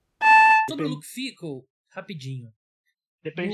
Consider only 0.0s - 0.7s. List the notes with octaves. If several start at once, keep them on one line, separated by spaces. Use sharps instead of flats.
A5